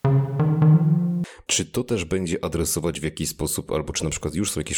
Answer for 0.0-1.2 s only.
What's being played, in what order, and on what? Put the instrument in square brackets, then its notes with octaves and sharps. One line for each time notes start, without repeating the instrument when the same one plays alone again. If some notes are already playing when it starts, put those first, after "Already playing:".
[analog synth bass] C#3
D#3
D#3
F3